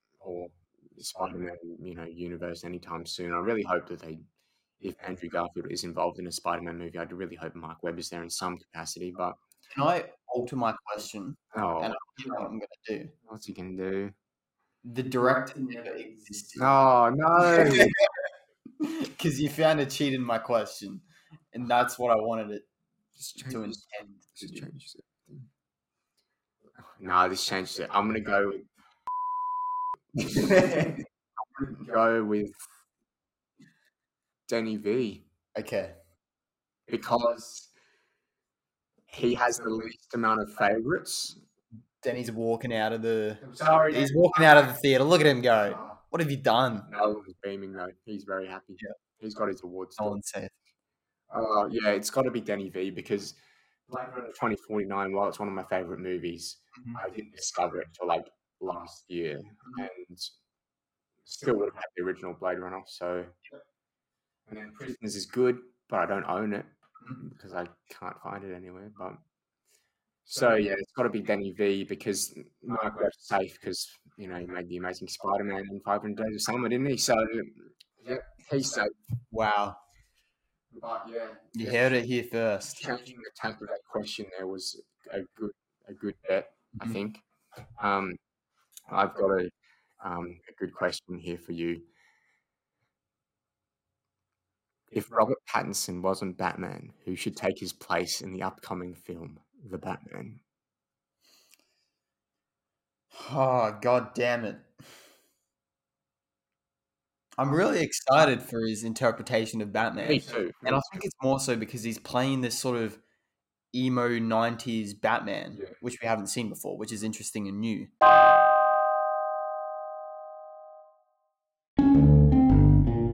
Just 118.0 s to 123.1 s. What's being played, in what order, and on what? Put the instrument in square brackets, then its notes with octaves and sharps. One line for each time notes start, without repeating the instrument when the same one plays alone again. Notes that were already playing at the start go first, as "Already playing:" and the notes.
[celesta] D#5 F#5 G5 C6 D#6 G6
[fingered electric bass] C#4
D2
C4
G1
A#2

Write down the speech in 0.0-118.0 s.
or the Spider Man you know universe anytime soon. I really hope that they. If Andrew Garfield is involved in a Spider-Man movie, I'd really hope Marc Webb is there in some capacity. But Can I alter my question? oh, And you know what I'm gonna do. what's he gonna do? The director never existed. Oh no! Because you found a cheat in my question. And that's what I wanted it Just to change intend this- to changes it. No, this changes it. I'm gonna go. Go with Denny V okay. because he has the least amount of favorites. Denny's walking out of the sorry, He's walking out of the theater. Look at him go. What have you done? No one's beaming though. He's very happy. Yeah. He's got his awards. No one said. Uh, yeah, it's got to be Denny V because Blade Runner 2049, while it's one of my favorite movies, Mhm. I didn't discover it till like last year and still would have had the original Blade Runner. So, and then Prisoners is good, but I don't own it because I can't find it anywhere. But so yeah, it's got to be Danny V because Marc Webb's safe because you know he made the Amazing Spider-Man in 500 Days of Summer, didn't he? So yeah, he's safe. Wow. But yeah, You heard it here first. changing the tack of that question there was a good a good bet, I Mhm. think. Um, I've got a um, a good question here for you. If Robert Pattinson wasn't Batman, who should take his place in the upcoming film, The Batman? Oh god damn it. I'm really excited for his interpretation of Batman. Me too. And I think it's more so because he's playing this sort of emo 90s Batman, Yeah. which we haven't seen before, which is interesting and new.